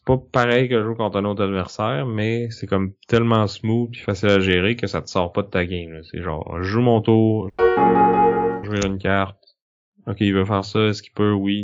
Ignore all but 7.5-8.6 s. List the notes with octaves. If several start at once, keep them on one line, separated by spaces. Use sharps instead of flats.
F#4 A#4
A#2 F#3 C#4 G#4
A#4
G#4
A#4
G#4
A#4
G#4
A#4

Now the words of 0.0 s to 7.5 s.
pas pareil que jouer contre un autre adversaire, mais c'est comme tellement smooth puis facile à gérer que ça te sort pas de ta game. C'est genre, je joue mon tour,